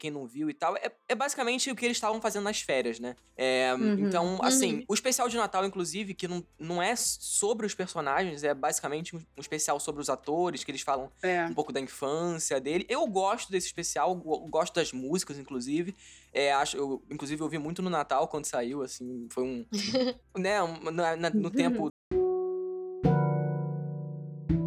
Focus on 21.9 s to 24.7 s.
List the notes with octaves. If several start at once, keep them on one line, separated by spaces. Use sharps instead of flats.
F#4
D3 F3 D4 A#4 B4 F#5
E3 D4 E4